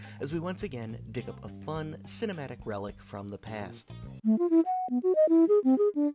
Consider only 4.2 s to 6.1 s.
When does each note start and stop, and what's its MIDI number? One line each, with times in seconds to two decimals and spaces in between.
4.25 4.38 57
4.39 4.49 65
4.50 4.60 64
4.66 4.87 78
4.90 4.98 59
5.03 5.13 66
5.15 5.28 75
5.29 5.45 64
5.49 5.59 68
5.64 5.77 60
5.78 5.89 68
5.95 6.07 62